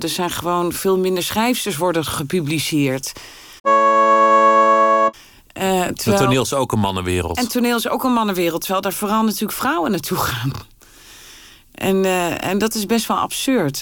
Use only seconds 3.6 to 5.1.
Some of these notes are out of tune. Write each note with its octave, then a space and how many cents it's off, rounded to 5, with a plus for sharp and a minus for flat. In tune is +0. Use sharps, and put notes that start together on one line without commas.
A3 +0 E4 +0 C#5 +0